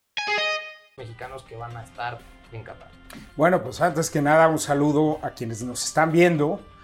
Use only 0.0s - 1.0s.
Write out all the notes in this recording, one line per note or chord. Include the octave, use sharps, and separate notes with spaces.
G#5
G#4
D#5